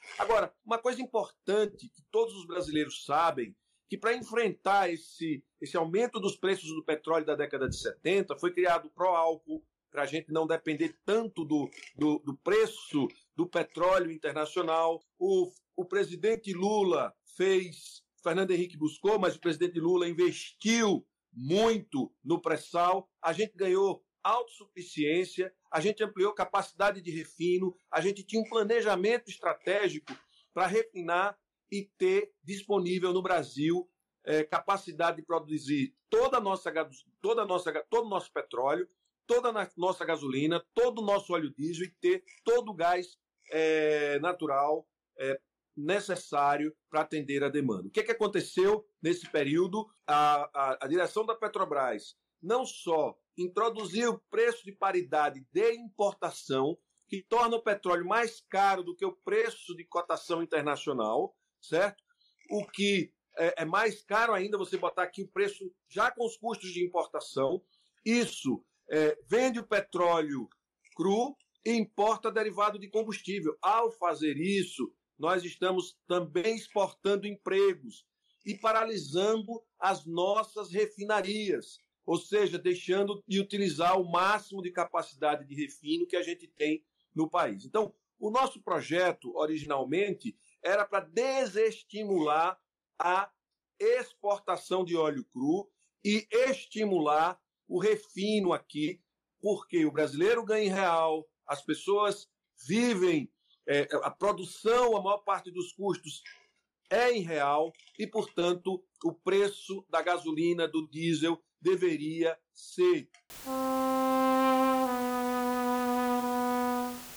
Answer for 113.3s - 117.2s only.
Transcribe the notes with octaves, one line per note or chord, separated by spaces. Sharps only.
C4
B3
B3